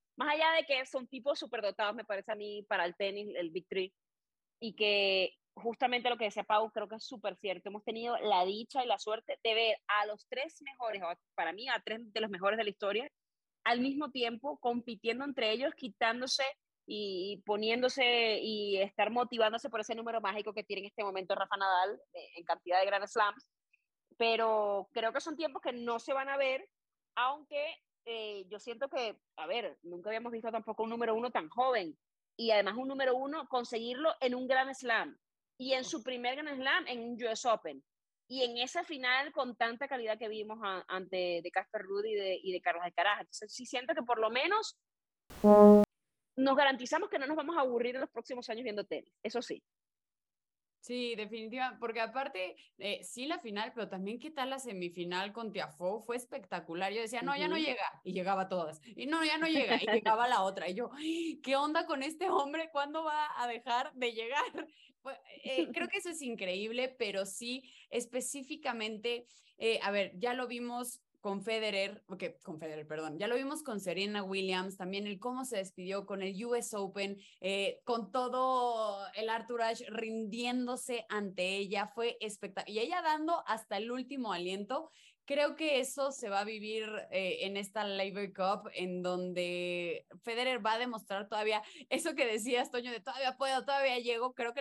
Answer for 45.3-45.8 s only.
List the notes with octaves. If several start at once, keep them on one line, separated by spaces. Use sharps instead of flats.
G#3